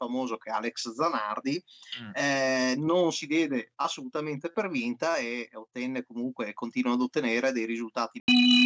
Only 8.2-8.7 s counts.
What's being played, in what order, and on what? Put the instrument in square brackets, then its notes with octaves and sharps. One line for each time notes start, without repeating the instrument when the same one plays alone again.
[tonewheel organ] B3